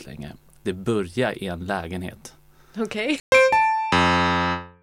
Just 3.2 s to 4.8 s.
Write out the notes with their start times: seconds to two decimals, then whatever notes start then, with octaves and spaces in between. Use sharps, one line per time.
3.32 C5 D7
3.52 A5
3.92 F2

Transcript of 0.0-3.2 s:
länge. Det börjar i en lägenhet, okej.